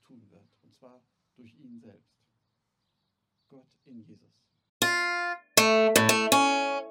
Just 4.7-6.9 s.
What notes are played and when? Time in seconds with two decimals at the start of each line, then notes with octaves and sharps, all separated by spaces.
4.82 F4
5.57 A3
5.96 A2
6.09 A3
6.32 C#4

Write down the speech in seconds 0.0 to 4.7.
tun wird. Und zwar durch ihn selbst. Gott in Jesus.